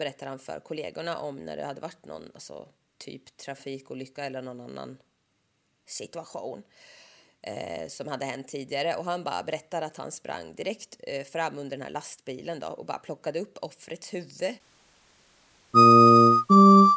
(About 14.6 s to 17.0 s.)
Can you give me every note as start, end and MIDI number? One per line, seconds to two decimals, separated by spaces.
15.75 16.33 46
15.75 16.39 87
16.50 16.82 55
16.50 16.93 86